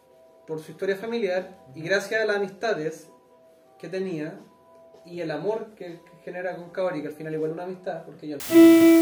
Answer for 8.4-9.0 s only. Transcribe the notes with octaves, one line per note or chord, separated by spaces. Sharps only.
E4